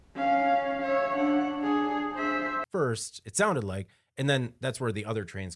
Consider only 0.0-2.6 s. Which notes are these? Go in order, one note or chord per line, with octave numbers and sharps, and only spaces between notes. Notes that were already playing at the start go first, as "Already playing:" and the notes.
C#4 F5
C#5 E5
D4 F#5
D4 G#4
C5 E5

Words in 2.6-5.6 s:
first. It sounded like, and then that's where the other trains